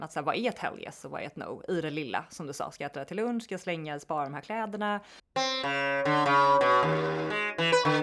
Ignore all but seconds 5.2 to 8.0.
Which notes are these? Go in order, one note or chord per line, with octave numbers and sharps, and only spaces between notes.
C4
C#3
D3
C#3
B2
D#2
G#3
E3
B4
D3